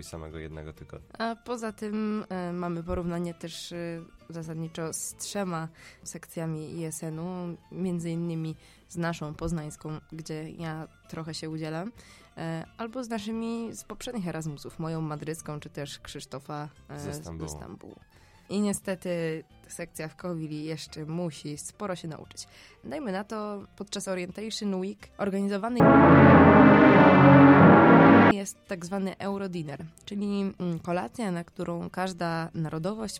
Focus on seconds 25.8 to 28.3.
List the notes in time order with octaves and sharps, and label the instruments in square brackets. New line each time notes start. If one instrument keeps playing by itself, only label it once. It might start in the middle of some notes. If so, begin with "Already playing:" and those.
Already playing: [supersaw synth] F2 C#3 E3 A3 C#4
D4
C3 D#3 G#3
F#2 C#3 F#3
C#4
G#2 E3 G3 A#3